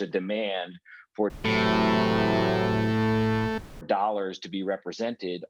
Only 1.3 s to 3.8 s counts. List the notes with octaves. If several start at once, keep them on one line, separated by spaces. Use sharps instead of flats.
A2 C3 E3 F#3 A3